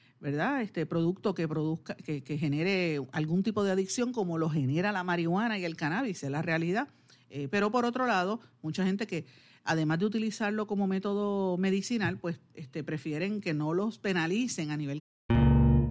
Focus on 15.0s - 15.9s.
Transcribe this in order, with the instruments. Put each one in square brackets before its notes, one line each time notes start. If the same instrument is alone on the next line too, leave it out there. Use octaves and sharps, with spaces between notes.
[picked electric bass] C#2 A#2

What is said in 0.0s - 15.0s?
¿verdad? Este producto que produzca, que genere algún tipo de adicción como lo genera la marihuana y el cannabis, es la realidad. Eh, pero por otro lado, mucha gente que además de utilizarlo como método medicinal, pues este, prefieren que no los penalicen a nivel